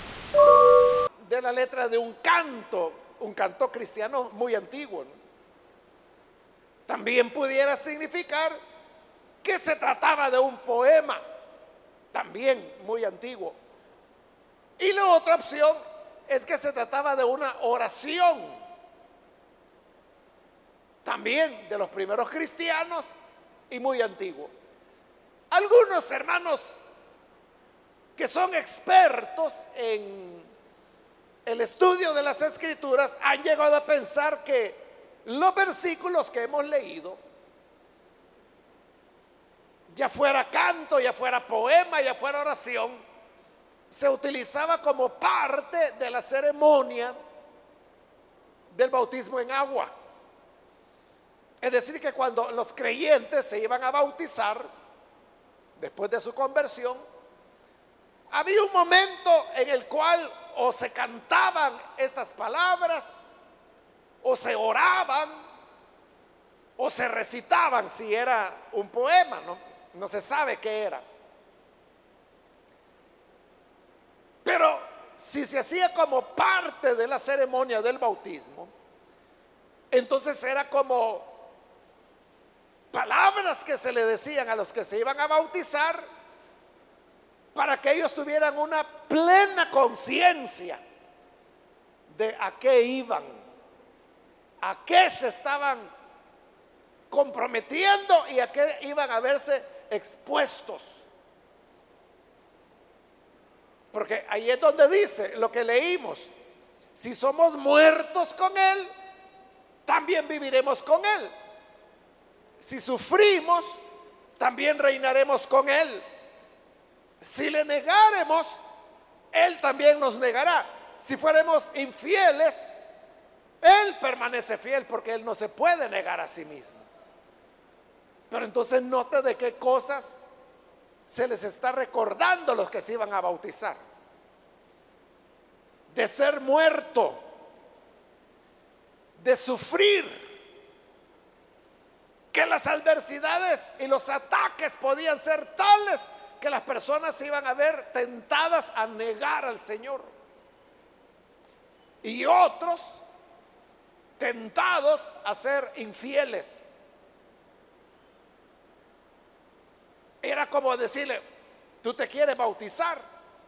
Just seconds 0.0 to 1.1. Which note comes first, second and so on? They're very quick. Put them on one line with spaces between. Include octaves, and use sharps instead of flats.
D5 C#6 D6 B4